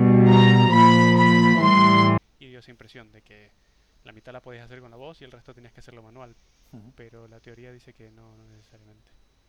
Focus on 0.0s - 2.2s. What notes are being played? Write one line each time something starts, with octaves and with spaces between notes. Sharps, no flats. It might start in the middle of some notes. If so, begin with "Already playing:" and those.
Already playing: B2 G3
A#5
A#2 F3 B5
B5
A2 E3 G3 C6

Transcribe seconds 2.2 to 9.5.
y dio esa impresión de que la mitad la podías hacer con la voz y el resto tenías que hacerlo manual. Pero la teoría dice que no, no necesariamente.